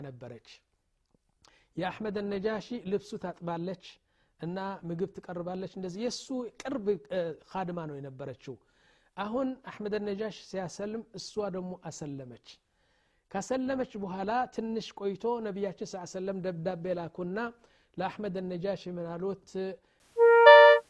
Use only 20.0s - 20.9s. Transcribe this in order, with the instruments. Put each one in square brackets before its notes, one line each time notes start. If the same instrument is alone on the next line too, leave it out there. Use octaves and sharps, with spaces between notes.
[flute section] A#4
[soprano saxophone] D5